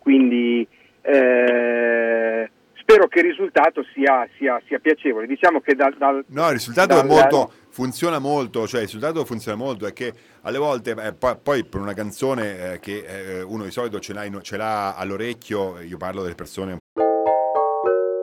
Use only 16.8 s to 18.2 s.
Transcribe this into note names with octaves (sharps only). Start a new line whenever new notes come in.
E4 A4 C5 D#5 G5
C5 D#5 G5 A#5
A4 D5 G5 A#5 C#6
F#4 A#4 C#5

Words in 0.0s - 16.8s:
Quindi eh, spero che il risultato sia, sia- sia piacevole. Diciamo che dal, dal- No, il risultato è dal- molto, funziona molto, cioè il risultato funziona molto, è che alle volte, eh, poi, poi per una canzone eh, che eh, uno di solito ce l'ha, in- ce l'ha all'orecchio, io parlo delle persone un